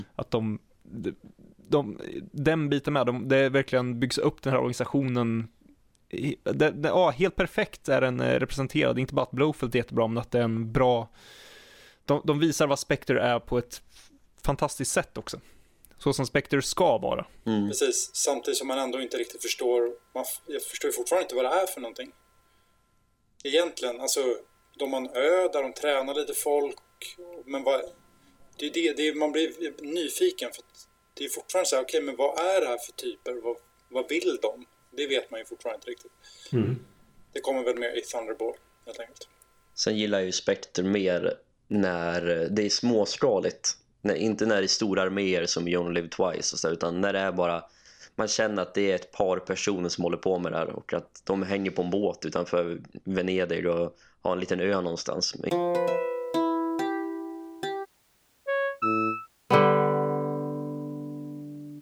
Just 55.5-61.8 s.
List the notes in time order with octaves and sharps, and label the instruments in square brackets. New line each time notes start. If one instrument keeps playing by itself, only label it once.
[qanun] F3
B4
E5
E4
G4
G4
[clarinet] C#5
[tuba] A2 [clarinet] E6
[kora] D3 G3 B3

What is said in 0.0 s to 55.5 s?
Att de, de, de den biten med, de, det verkligen byggs upp den här organisationen det, det, ja, helt perfekt är den eh, representerad, inte bara att Blowfield är jättebra, men att det är en bra, de, de visar vad Spectre är på ett fantastiskt sätt också. Så som Spectre ska vara. Mm. Precis, samtidigt som man ändå inte riktigt förstår. Man, jag förstår ju fortfarande inte vad det är för någonting. Egentligen, alltså de har en ö där de tränar lite folk. Men vad, det är det, det är, man blir nyfiken för att det är fortfarande så här, okej men vad är det här för typer? Vad, vad vill de? Det vet man ju fortfarande inte riktigt. Mm. Det kommer väl mer i Thunderball helt enkelt. Sen gillar jag ju Spectre mer när det är småskaligt. När, inte när det är stora arméer som You Live Twice och så, utan när det är bara man känner att det är ett par personer som håller på med det här och att de hänger på en båt utanför Venedig och har en liten ö någonstans, men